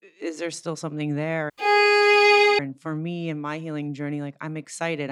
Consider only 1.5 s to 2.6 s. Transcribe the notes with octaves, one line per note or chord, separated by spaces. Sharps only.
G#4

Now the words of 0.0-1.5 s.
is there still something there?